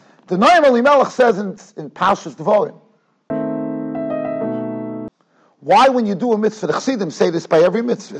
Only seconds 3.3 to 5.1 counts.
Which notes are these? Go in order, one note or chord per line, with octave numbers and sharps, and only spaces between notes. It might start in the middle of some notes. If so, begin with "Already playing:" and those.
Already playing: D#3 A3 C4 D#4 E5
E5
D#5
E5
B2 A3 D#4